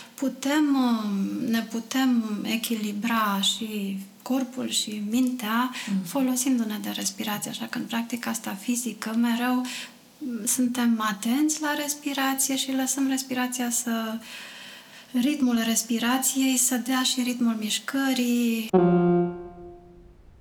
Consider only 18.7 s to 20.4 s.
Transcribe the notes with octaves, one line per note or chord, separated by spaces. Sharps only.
F#3
F3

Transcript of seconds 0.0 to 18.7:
putem, uh, ne putem echilibra și corpul și mintea mm-hmm. folosindu-ne de respirație. Așa că în practica asta fizică mereu suntem atenți la respirație și lăsăm respirația să ritmul respirației să dea și ritmul mișcării,